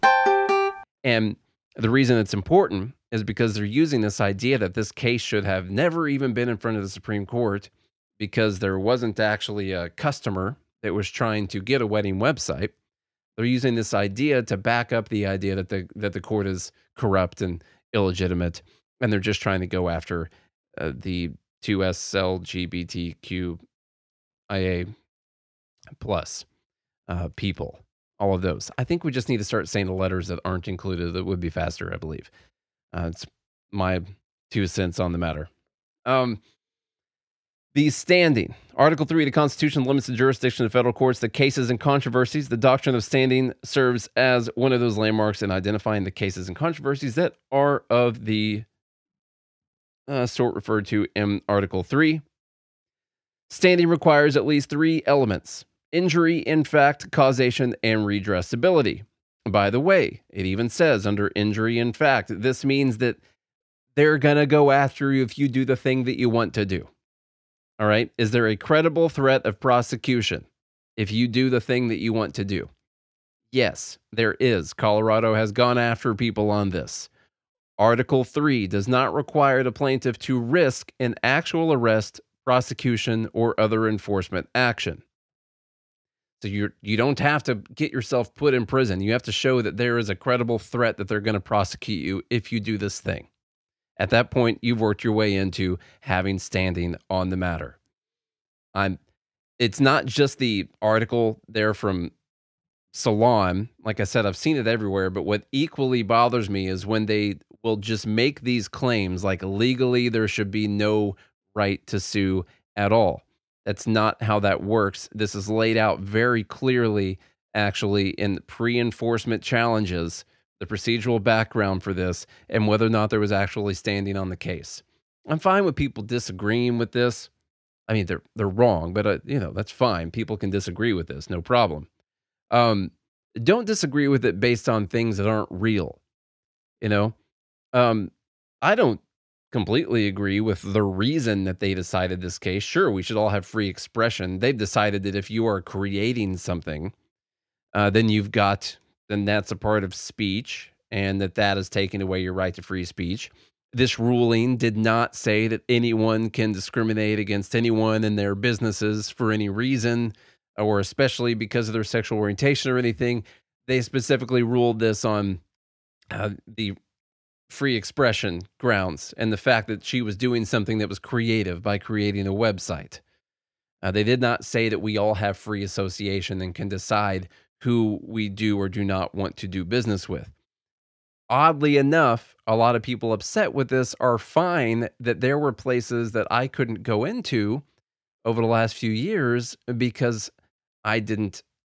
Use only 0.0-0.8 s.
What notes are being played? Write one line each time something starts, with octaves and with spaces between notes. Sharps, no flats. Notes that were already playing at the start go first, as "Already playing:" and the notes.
C5 G5 A5
G4
G4